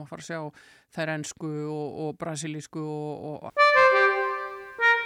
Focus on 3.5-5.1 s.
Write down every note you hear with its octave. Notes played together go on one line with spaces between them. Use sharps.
D5
C5
G4
A#4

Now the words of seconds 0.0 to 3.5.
að fara að sjá þær ennsku og, og brasilísku og, og